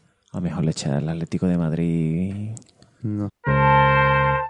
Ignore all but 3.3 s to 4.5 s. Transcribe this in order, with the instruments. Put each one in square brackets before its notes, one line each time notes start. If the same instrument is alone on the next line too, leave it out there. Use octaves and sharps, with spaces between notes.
[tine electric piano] C#2 C#3 [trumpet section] A#4 C5 [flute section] A5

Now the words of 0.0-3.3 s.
A lo mejor le echa el Atlético de Madrid. No